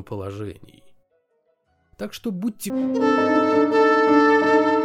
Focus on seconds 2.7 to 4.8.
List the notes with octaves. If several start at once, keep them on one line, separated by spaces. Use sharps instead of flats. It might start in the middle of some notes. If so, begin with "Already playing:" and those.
Already playing: C4
C4
A#4
D4 A4
D#4
D#4
D4
D#4 A4
D4
D#4